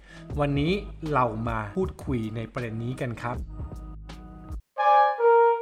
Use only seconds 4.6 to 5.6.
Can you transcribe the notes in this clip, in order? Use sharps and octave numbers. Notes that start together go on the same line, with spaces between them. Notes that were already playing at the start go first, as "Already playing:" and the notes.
C5 D5 G#5
A#4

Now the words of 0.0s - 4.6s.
วันนี้เรามาพูดคุยในประเด็นนี้กันครับ